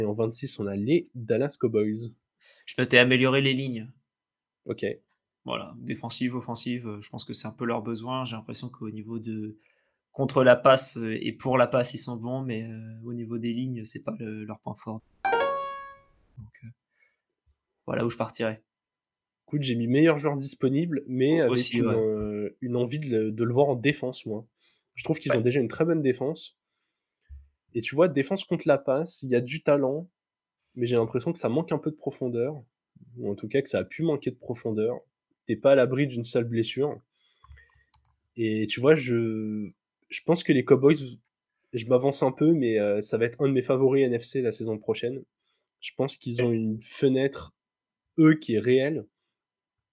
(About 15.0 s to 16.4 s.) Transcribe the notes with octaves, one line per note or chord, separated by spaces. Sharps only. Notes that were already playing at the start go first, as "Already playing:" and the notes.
G5
A#4
C#5